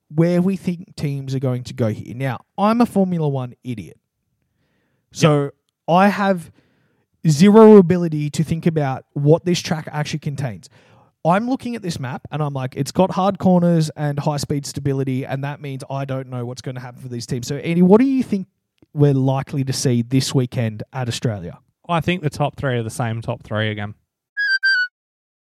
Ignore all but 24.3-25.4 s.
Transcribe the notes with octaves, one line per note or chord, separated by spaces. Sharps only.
G#6
G6
G6
F#6